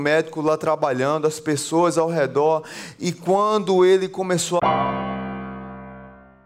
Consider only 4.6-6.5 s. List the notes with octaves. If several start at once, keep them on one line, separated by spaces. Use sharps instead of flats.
C2 F4 F5 G5 B5 C#6